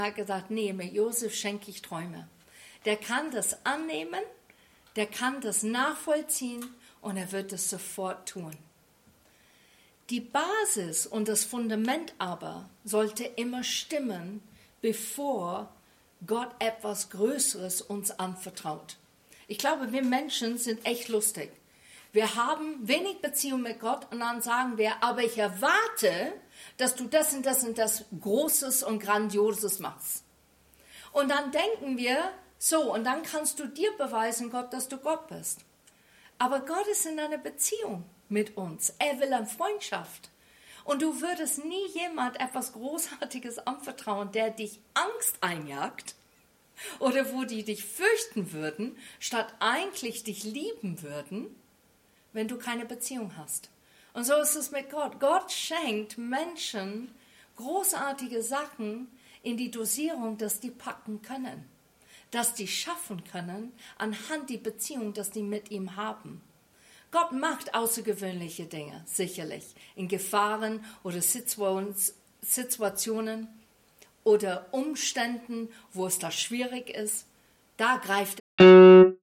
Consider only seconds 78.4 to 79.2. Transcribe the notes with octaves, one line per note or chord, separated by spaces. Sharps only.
F#3